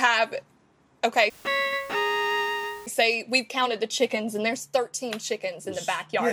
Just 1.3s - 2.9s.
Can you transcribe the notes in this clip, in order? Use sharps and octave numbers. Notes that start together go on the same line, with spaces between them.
C#5 B6
G#4 A#5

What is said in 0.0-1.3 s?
have okay,